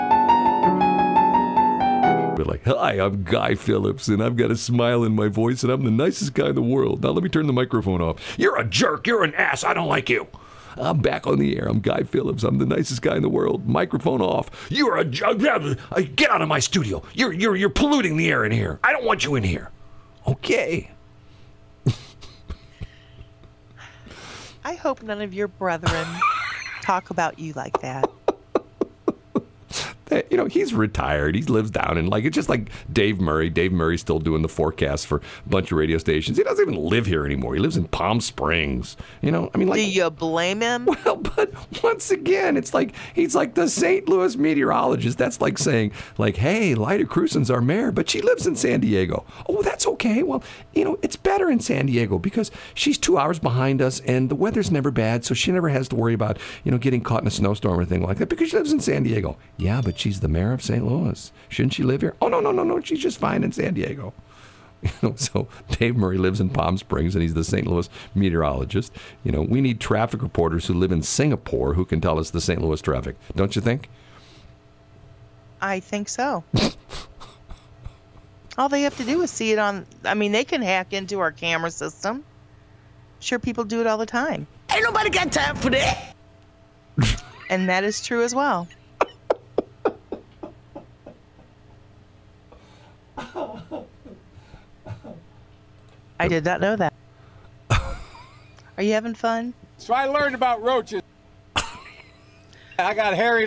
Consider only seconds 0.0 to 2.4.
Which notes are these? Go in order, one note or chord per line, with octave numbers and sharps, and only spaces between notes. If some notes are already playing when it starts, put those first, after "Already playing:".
Already playing: D3 F#5 G#5
A5
A#5
A5
D3 F#3 A5
G#5
G#5
A5
A#5
A5
G5
C3 E3 G#3 F#5